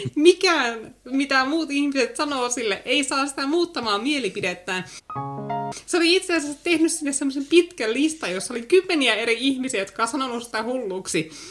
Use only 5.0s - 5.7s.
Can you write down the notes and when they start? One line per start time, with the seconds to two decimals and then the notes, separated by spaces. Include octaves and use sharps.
5.10 D#6
5.15 C#3 G#5 C#6
5.38 G#3
5.49 F5 A#5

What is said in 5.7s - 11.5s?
Se oli itse asiassa tehnyt sinne semmoisen pitkän listan, jossa oli kymmeniä eri ihmisiä, jotka on sanonut sitä hulluksi.